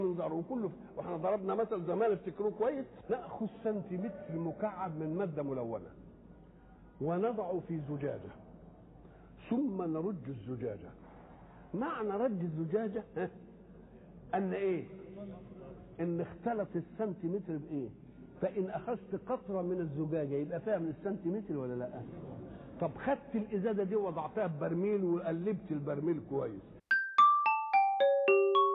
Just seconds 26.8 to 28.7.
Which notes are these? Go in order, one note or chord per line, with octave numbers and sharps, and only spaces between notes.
G6
D6
A5
G5
C#5
G4
C#6